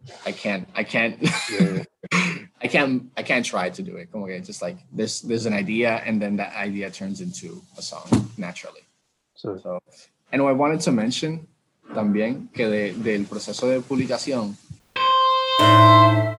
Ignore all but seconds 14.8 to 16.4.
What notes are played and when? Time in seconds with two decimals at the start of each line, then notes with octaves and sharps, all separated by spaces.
14.97 C5
15.59 A2 D4 D#4 E5